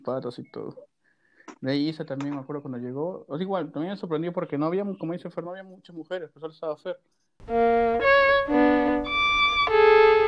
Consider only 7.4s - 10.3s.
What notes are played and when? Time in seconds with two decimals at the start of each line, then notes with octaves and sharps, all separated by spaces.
7.50 A#3
8.02 C#5
8.48 B3 D4
9.08 D6
9.70 G#4 A4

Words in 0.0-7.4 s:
patos y todo. De ahí Isa también, me acuerdo cuando llegó. O sea, igual, también me sorprendió porque no había, como dice Fer, no había muchas mujeres, pues solo estaba Fer.